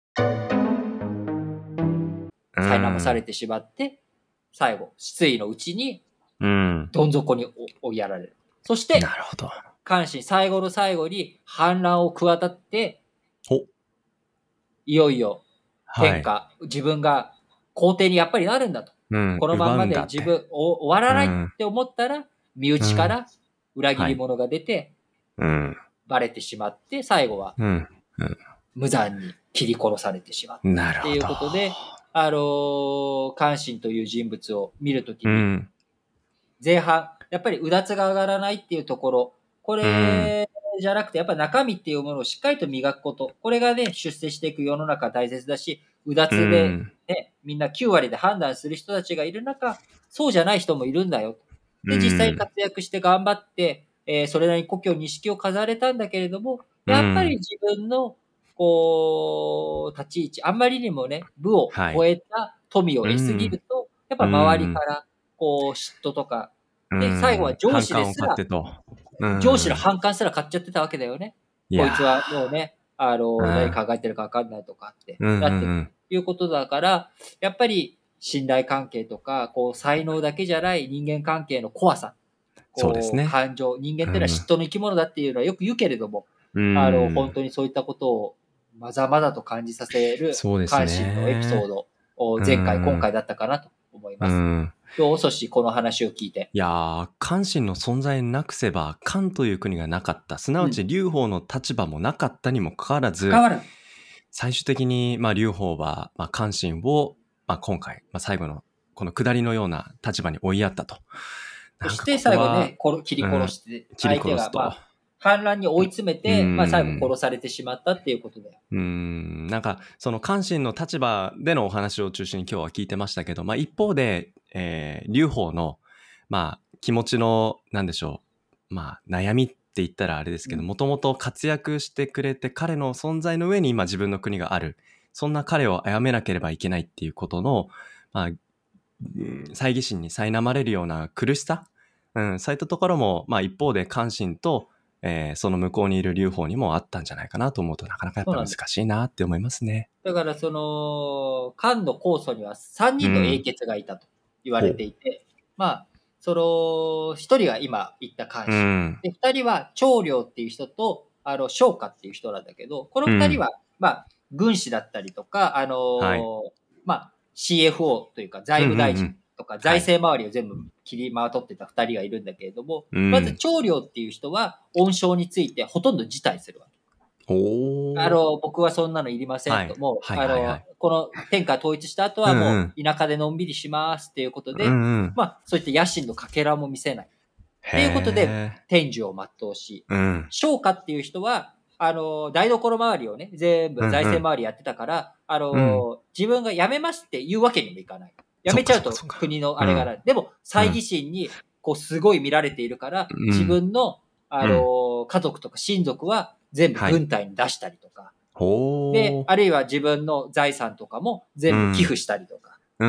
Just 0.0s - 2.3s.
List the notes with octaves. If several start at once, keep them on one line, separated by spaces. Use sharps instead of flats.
A2 B3 D5 F#5 C6 A#6
G#3 B3 C4 D#5
A3
G#2
D#3
G2 E3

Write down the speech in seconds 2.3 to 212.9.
苛まされてしまって、最後、失意のうちにうん。どん底に追いやられる。そして、なるほど。関心最後の最後に反乱を企って、おいよいよはい。天下、自分が皇帝にやっぱりなるんだと。うんこのまんまで自分お終わらないうんって思ったら、身内から裏切り者が出て、うん。バレてしまって、最後はうん。無残に切り殺されてしまう。なるほど。っていうことで、あのー関心という人物を見るときに、うん。前半、やっぱりうだつが上がらないっていうところ、これじゃなくて、やっぱ中身っていうものをしっかりと磨くこと、これがね、出世していく世の中大切だし、うだつうでん。ね、みんな9割で判断する人たちがいる中、そうじゃない人もいるんだよ。で、実際活躍して頑張って、えーそれなりに故郷に式を飾れたんだけれども、やっぱり自分の、こう、立ち位置、あんまりにもね、部を超えた富を得すぎると、やっぱ周りから、こう、嫉妬とか、でうん。最後は上司ですらうん。上司の反感すら買っちゃってたわけだよね。こいつはもうね、あの、うん。何考えてるか分かんないとかって、なっていうことだから、やっぱり信頼関係とか、こう、才能だけじゃない人間関係の怖さ。こそうですね。感情。人間ってのは嫉妬の生き物だっていうのはよく言うけれども、うん。あの、本当にそういったことをまざまざと感じさせるそうですね。関心のエピソードを前回、うん。今回だったかなと思います。うんどうそし、この話を聞いて。いやー、関心の存在なくせば、漢という国がなかった。すなわち、劉邦の立場もなかったにもかかわらず、変わる。最終的に、まあ、劉邦は、まあ、関心を、まあ、今回、まあ、最後の、この下りのような立場に追いやったと。そして最後ね、殺切り殺して、切り相手が殺す、と。まあ、反乱に追い詰めて、うんまあ最後殺されてしまったっていうことだよ。うーん、なんか、その関心の立場でのお話を中心に今日は聞いてましたけど、まあ一方で、えー、劉邦の、まあ気持ちの、なんでしょう、まあ悩みって言ったらあれですけど、うん。もともと活躍してくれて彼の存在の上に今自分の国がある。そんな彼を殺めなければいけないっていうことの、まあ、うん猜疑心に苛まれるような苦しさ、うん、そういったところも、まあ一方で関心と、えーその向こうにいる劉邦にもあったんじゃないかなと思うとなかなかやっぱ難しいなって思いますね。だからその、漢の酵素には3人の英傑がいたと 言われていて、まあ、その、1人が今言った漢う氏。ん。で、2人は長領っていう人と、あの、昇華っていう人なんだけど、この2人は、まあ、軍師だったりとか、あのーはい まあ、CFO というか財務大臣うんうんうんとか財政周りを全部切りまとってた2人がいるんだけれども、うんまず長領っていう人は恩賞についてほとんど辞退するわけ。あの、僕はそんなのいりませんと。はい。もう、はいはいはい。あの、この天下統一した後はもうん。う田舎でのんびりしますっていうことで、うんうん、まあ、そういった野心のかけらも見せない。っていうことで、天寿を全うし、うん。昇華っていう人は、あの、台所周りをね、全部うんうん。財政周りやってたから、あの、うん。自分が辞めますって言うわけにもいかない。辞めちゃうと国のあれがない。でも、猜疑心に、こう、すごい見られているから、うん。自分の、あの、家族とか親族は全部軍隊に出したりとか、ほー。で、あるいは自分の財産とかも全部寄付したりとか、うん。